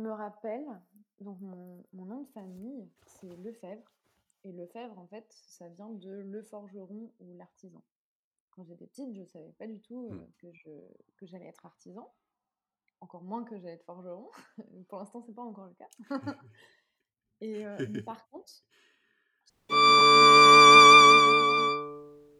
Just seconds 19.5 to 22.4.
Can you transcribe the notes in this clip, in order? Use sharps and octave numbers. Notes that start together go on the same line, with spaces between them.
D3 D6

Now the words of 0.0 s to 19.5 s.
me rappelle, donc mon, mon nom de famille, c'est Lefebvre. Et Lefebvre, en fait, ça vient de le forgeron ou l'artisan. Quand j'étais petite, je ne savais pas du tout euh, mmh. que, je, que j'allais être artisan. Encore moins que j'allais être forgeron. Pour l'instant, c'est pas encore le cas. Et euh, mais par contre, je